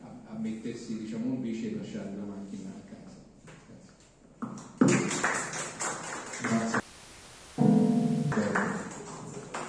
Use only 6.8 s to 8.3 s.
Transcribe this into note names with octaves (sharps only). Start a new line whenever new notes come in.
D3 E3 G#3 A#3 B3